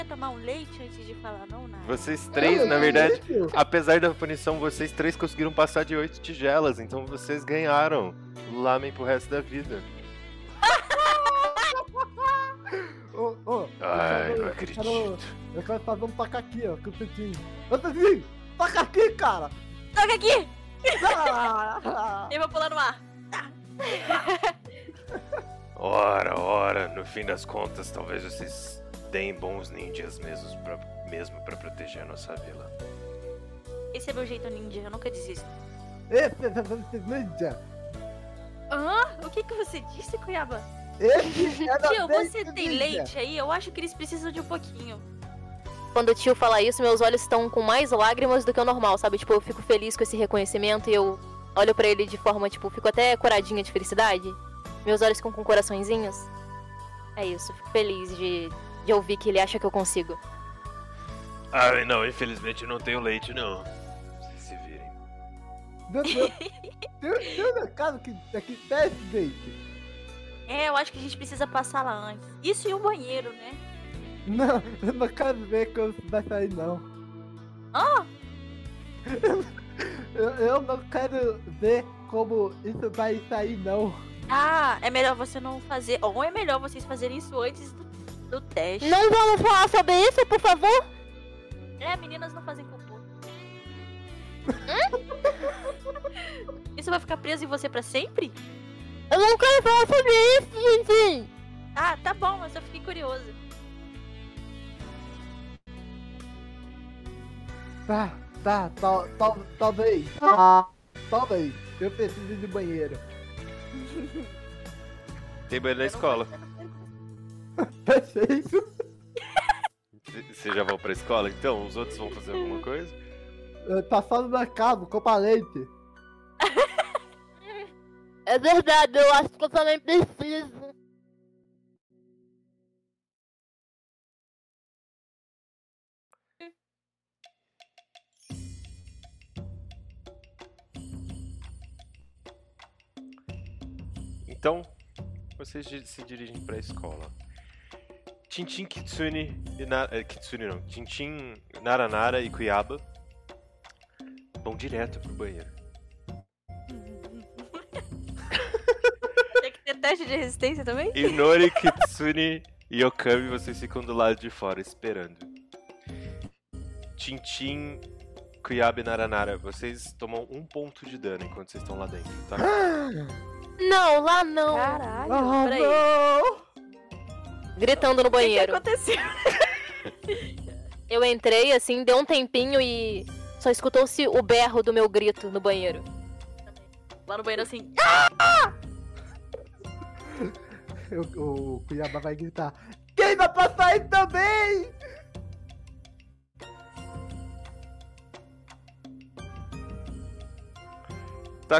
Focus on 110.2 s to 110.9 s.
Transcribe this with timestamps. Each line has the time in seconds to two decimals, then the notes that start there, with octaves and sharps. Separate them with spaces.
110.21 D4
110.26 G4
110.31 G#3
110.36 F#3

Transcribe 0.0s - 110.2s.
tomar um leite antes de falar não, Nara? Vocês três, na verdade, apesar da punição, vocês três conseguiram passar de oito tigelas, então vocês ganharam lamen pro resto da vida. Ô, ô, eu Ai, quero- não eu acredito. quero- Eu quero fazer um taca aqui, ó, com o Tintin. Ô, Tintin, taca aqui, cara. Toca aqui! Ah, Eu vou pular no ar. Ora, ora, no fim das contas, talvez vocês deem bons ninjas mesmos pra, mesmo pra proteger a nossa vila. Esse é meu jeito ninja, eu nunca desisto. Esse é o ninja. Hã? O que que você disse, Cuiabá? Esse é da Tio, você tem Ninja. leite aí? Eu acho que eles precisam de um pouquinho. Quando o tio fala isso, meus olhos estão com mais lágrimas do que o normal, sabe? Tipo, eu fico feliz com esse reconhecimento e eu olho pra ele de forma, tipo, fico até coradinha de felicidade. Meus olhos ficam com coraçõezinhos. É isso, fico feliz de, de ouvir que ele acha que eu consigo. Ah, não, infelizmente não tenho leite, não. Vocês se virem. Meu Deus. Tem, tem um mercado que aqui desce leite. É, eu acho que a gente precisa passar lá antes. Isso e o banheiro, né? Não, eu não quero ver como isso vai sair, não. Ah! Eu, eu não quero ver como isso vai sair, não. Ah, é melhor você não fazer. Ou é melhor vocês fazerem isso antes do, do teste. Não vamos falar sobre isso, por favor? É, meninas não fazem cocô. Isso vai ficar preso em você pra sempre? Eu não quero falar sobre isso, Tintin! Ah, tá bom, mas eu fiquei curioso. Tá, tá, tal, tal, talvez,